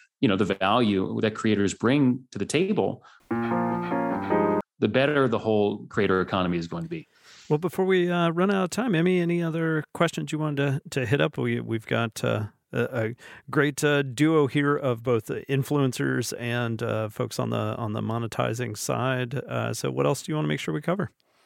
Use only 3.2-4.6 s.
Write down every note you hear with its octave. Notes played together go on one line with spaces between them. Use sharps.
A#2
F3 A#3 F4
F3
A#3 C#4 F4
G2
F3 G#3 D#4 G4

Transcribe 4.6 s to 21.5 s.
the better the whole creator economy is going to be. Well, before we uh, run out of time, Emmy, any other questions you wanted to, to hit up? We, we've got uh, a, great uh, duo here of both influencers and uh, folks on the on the monetizing side. Uh, so, what else do you want to make sure we cover?